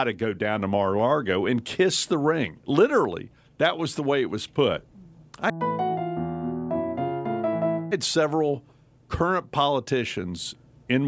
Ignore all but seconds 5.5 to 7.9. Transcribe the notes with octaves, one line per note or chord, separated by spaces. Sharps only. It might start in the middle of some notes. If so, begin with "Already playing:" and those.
Already playing: E3
A2 B4 B5
F#4 F#5
E3
F4 F5
E2
B2
F#2 E4 E5
C#3 F4 F5
A2 F4 F5
E4 E5
E3
E4 E5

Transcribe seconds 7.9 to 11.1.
had several current politicians in